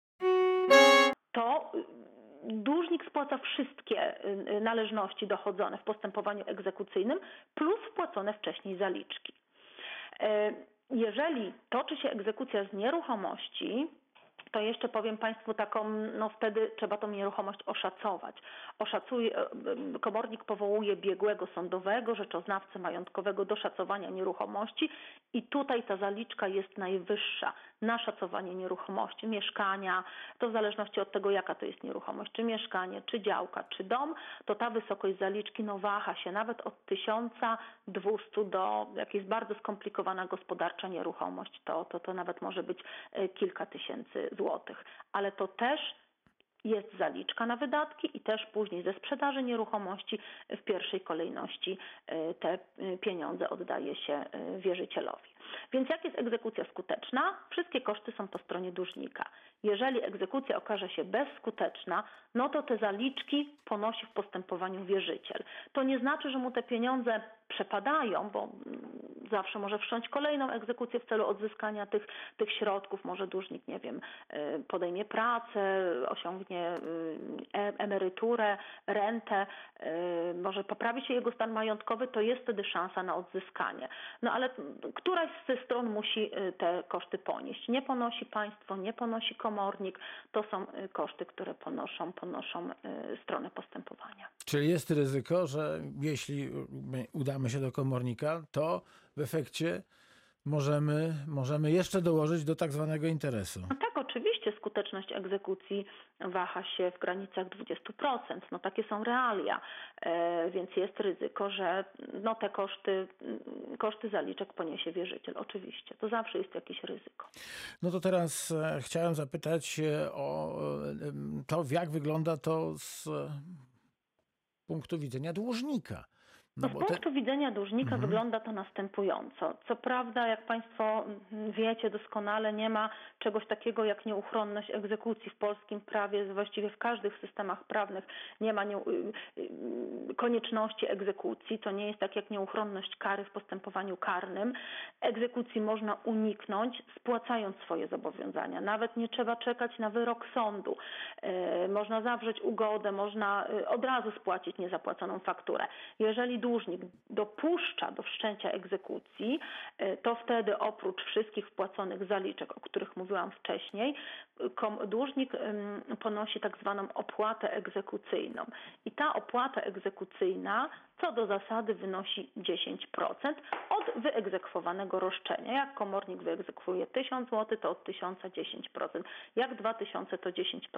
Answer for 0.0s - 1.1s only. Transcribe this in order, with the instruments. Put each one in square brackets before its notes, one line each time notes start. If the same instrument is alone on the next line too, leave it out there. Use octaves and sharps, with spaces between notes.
[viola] F#4
[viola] C4 C#4 [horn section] G#4 C#5